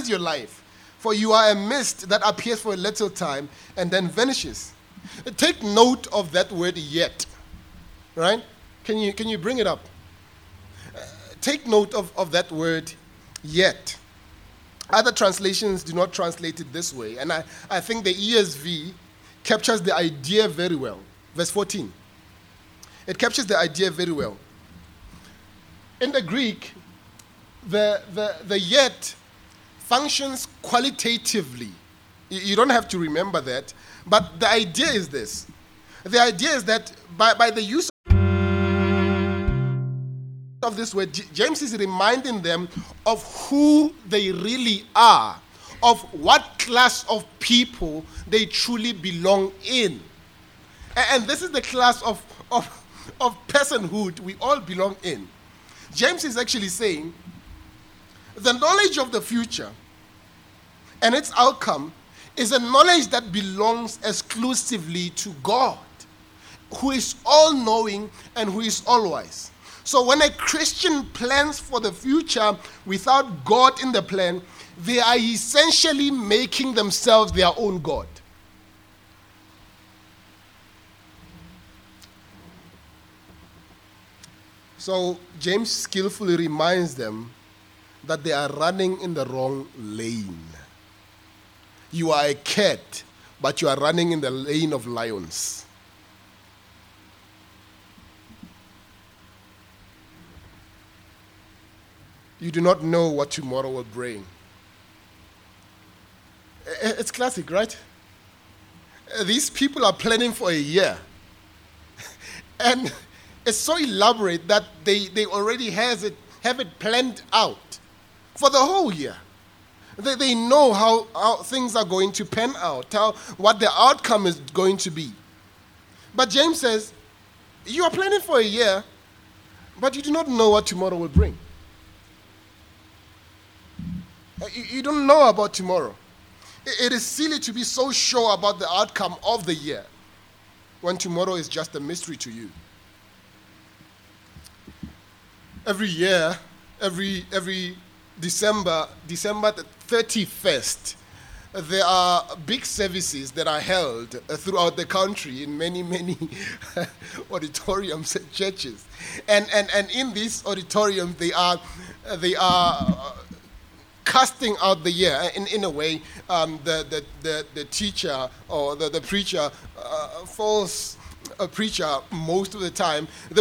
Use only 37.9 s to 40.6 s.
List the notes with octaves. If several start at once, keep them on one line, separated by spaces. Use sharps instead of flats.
F#2 G3 F4
C3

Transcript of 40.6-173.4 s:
of this word, James is reminding them of who they really are of what class of people they truly belong in. And this is the class of, of, of personhood we all belong in. James is actually saying the knowledge of the future and its outcome is a knowledge that belongs exclusively to God. who is all knowing and who is all wise. So when a Christian plans for the future without God in the plan, they are essentially making themselves their own God. So James skillfully reminds them that they are running in the wrong lane. You are a cat, but you are running in the lane of lions. You do not know what tomorrow will bring. It's classic, right? These people are planning for a year. and it's so elaborate that they, they already has it, have it planned out for the whole year. They, they know how, how things are going to pan out, how, what the outcome is going to be. But James says, You are planning for a year, but you do not know what tomorrow will bring. Uh, you, you don't know about tomorrow. It, is silly to be so sure about the outcome of the year when tomorrow is just a mystery to you every year, every, every December, December 31st, there are big services that are held uh, throughout the country in many, many auditoriums and churches. And, and, and in these auditoriums, they are, they are casting out the year. In, in a way, um, the, the, the, the, teacher or the, the preacher uh, falls a preacher most of the time, they